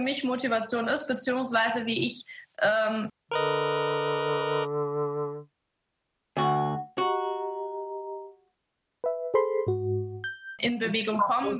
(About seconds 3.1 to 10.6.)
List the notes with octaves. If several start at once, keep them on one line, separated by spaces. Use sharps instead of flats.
D3 A#4 B4 D#5
D2 F#4 F#5
F#4 G4 D#5 A#5
B4 E5
G#4 A4 C5 B5 C6
G#2 F#4
G6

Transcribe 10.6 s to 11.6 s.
in Bewegung komme,